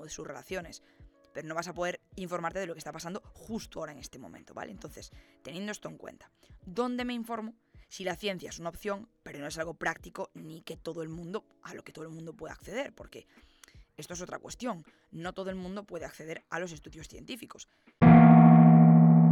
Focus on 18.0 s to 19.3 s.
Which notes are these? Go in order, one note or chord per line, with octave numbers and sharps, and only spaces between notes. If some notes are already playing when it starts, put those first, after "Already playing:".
E3 A#3 B3